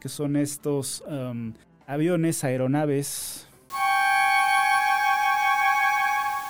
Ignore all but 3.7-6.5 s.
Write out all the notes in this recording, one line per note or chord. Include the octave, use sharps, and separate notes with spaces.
G5 G#5 C#6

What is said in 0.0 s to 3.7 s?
que son estos um, aviones, aeronaves